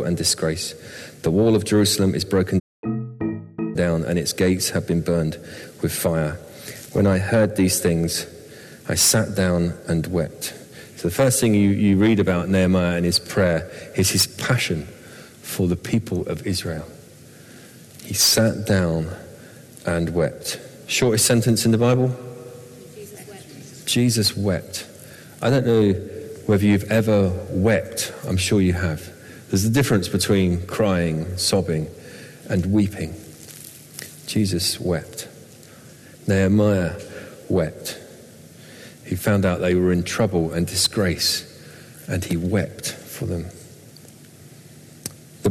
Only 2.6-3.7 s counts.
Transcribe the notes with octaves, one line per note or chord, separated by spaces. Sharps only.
B2 A3 E4 A4
G#2 E3 A3 E4 G#4
E3 A3 E4 A4